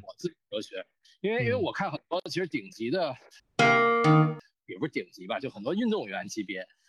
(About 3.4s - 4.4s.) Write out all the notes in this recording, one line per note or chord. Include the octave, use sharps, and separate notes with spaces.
C3 A#3
D#3